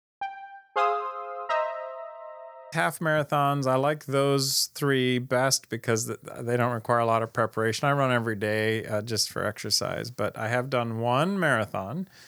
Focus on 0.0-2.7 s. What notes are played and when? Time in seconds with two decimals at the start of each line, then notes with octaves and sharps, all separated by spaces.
0.21 G5
0.76 G#4 C5 F5 C6 D#6 E6
1.49 C5 D#5 E5 A#5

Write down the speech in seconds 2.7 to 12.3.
half marathons. I like those three best because they don't require a lot of preparation. I run every day uh, just for exercise, but I have done one marathon.